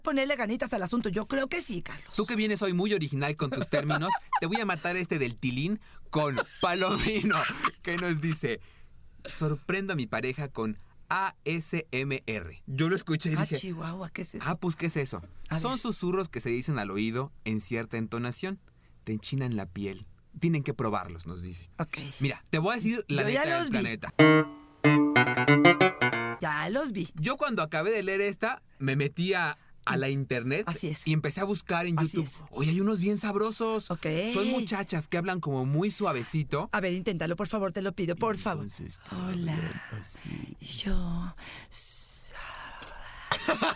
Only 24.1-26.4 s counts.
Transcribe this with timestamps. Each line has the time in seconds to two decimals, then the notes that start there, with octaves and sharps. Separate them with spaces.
24.19 D#3
24.84 D3
25.16 B2
25.26 B2
25.37 B2
25.48 D3
25.65 F3
25.81 F#3
26.01 B2
26.12 A#2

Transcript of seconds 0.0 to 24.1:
ponerle ganitas al asunto. Yo creo que sí, Carlos. Tú que vienes hoy muy original con tus términos, te voy a matar este del tilín con Palomino, que nos dice, sorprendo a mi pareja con ASMR. Yo lo escuché y Ah, dije, Chihuahua, ¿qué es eso? ah, pues, ¿qué es eso? A Son ver. susurros que se dicen al oído en cierta entonación. Te enchinan la piel. Tienen que probarlos, nos dice. ok. Mira, te voy a decir la Yo neta ya del los vi, planeta.